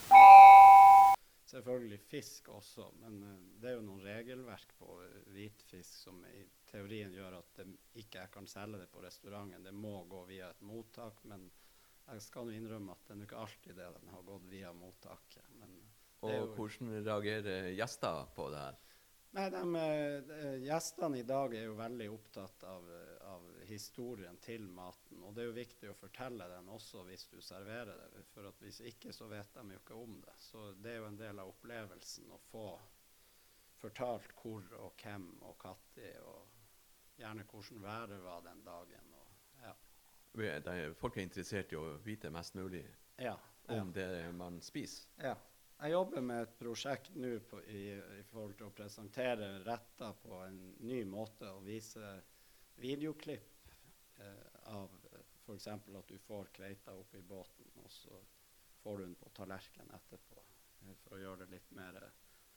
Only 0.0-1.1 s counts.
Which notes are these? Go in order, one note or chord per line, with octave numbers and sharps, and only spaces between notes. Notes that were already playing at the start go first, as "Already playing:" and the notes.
G5 G#5 B5 C#7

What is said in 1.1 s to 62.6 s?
Selvfølgelig fisk også, men eh, det er jo noen regelverk på eh, hvitfisk som i teorien gjør at det ikke jeg kan selge det på restauranten. Det må gå via et mottak, men jeg skal jo innrømme at det er ikke alltid det den har gått via mottaket. Men Og hvordan reagerer gjester på det her? Nei, de, eh, Gjestene i dag er jo veldig opptatt av, eh, av historien til maten. Og det er jo viktig å fortelle den også hvis du serverer det. For at hvis ikke, så vet de jo ikke om det. Så det er jo en del av opplevelsen å få fortalt hvor og hvem og når, og gjerne hvordan været var den dagen. Og, ja. Er- Folk er interessert i å vite mest mulig Ja, ja. om det man spiser. Ja. Jeg jobber med et prosjekt nå på- i, i forhold til å presentere retter på en ny måte og vise videoklipp eh, av f.eks. at du får kveita oppi i båten, og så får du den på tallerkenen etterpå. eh, For å gjøre det litt mer eh,